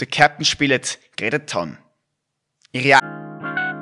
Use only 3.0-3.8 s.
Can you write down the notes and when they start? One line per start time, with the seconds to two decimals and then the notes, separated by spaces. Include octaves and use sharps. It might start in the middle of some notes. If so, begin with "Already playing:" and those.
Already playing: D#3 G#3 C#4 F4
3.41 D#3 G#3 C#4 F4
3.57 F#5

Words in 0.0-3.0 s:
der Captain spielen, geredet habe. Ihre